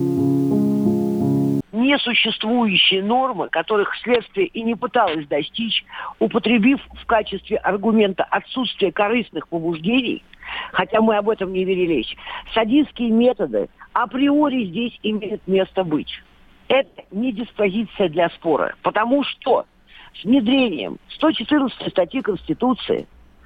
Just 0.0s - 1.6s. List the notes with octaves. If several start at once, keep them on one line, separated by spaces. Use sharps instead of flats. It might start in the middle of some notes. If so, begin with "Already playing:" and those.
Already playing: C#3 F3
C#3
G#3
F3
C#3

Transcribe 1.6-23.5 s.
несуществующие нормы, которых следствие и не пыталось достичь, употребив в качестве аргумента отсутствие корыстных побуждений, хотя мы об этом не вели речь, садистские методы априори здесь имеют место быть. Это не диспозиция для спора, потому что с внедрением 114 статьи Конституции–